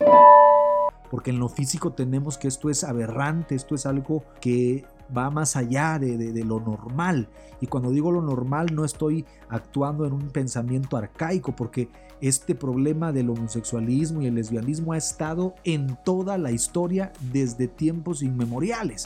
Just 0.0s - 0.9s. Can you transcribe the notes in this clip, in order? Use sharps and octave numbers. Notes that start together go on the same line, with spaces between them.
D5
B5
A5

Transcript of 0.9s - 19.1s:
porque en lo físico tenemos que esto es aberrante, esto es algo que va más allá de, lo normal. Y cuando digo lo normal no estoy actuando en un pensamiento arcaico, porque este problema del homosexualismo y el lesbianismo ha estado en toda la historia desde tiempos inmemoriales.